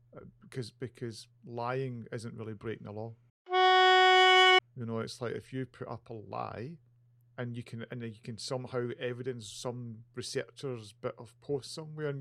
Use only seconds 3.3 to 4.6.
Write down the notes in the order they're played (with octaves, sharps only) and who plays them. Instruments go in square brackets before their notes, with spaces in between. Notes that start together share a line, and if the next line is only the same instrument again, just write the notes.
[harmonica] F#4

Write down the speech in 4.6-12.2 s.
You know, it's like if you put up a lie, and you can and you can somehow evidence some researcher's bit of post somewhere, and